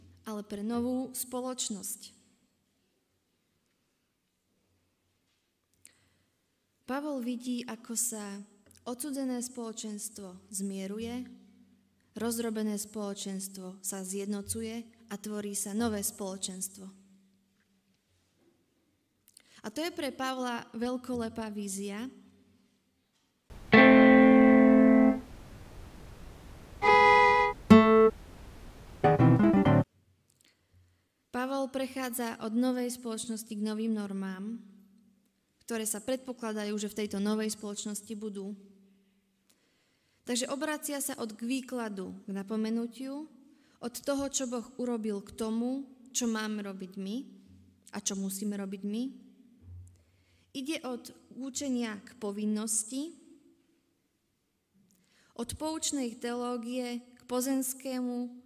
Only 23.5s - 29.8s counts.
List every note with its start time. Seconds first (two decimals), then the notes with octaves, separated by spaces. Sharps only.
23.74 A3 C4
26.83 G#4 B4
27.70 A3
29.04 D#3 G#4 D5 F#5
29.19 B2 D#3 E3 C4
29.39 G#3 E4
29.53 G3 D4
29.65 A2 D3 F#3 C4 D4 C6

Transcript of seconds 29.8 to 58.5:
Pavel prechádza od novej spoločnosti k novým normám, ktoré sa predpokladajú, že v tejto novej spoločnosti budú. Takže obracia sa od k výkladu, k napomenutiu, od toho, čo Boh urobil k tomu, čo máme robiť my a čo musíme robiť my. Ide od účenia k povinnosti, od poučnej teológie k pozemskému